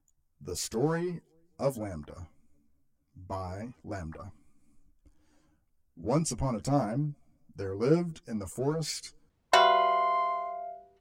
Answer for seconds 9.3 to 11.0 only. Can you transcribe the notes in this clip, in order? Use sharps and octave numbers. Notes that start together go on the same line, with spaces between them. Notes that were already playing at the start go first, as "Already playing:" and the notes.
G3 F#4 B4 E5 F5 C6